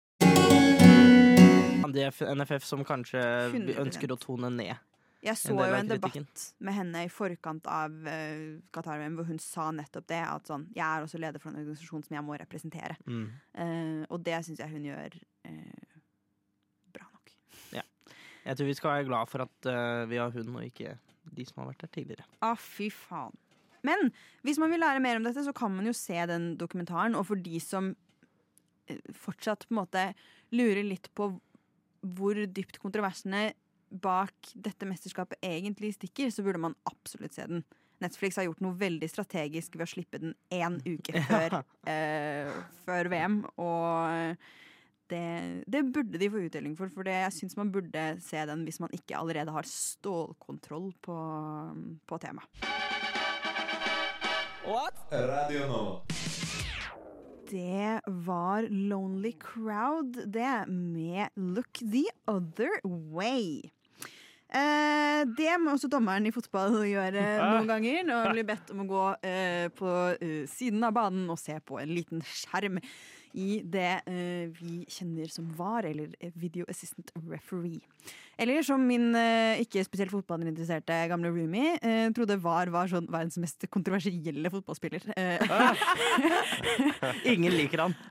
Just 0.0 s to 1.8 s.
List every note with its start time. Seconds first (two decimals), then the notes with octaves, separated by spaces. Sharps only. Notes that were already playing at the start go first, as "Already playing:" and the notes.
0.21 F#2 D#3 F#3 G#4
0.36 F#4
0.50 C#4
0.79 F#2 F#3 B3
1.37 F#2 F#3